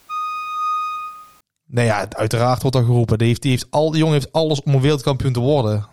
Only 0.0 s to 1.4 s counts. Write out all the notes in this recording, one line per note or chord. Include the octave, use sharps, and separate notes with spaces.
D#6